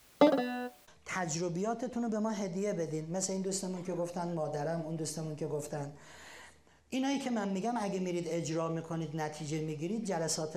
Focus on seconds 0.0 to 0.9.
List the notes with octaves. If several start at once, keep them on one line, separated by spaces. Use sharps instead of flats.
D4
D#4
C#4
B3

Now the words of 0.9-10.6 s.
تجربیاتتون رو به ما هدیه بدین. مثل این دوستمون که گفتن مادرم اون دوستمون که گفتن. اینایی که من میگم اگه میرید اجرا می‌کنید نتیجه می‌گیرید جلسات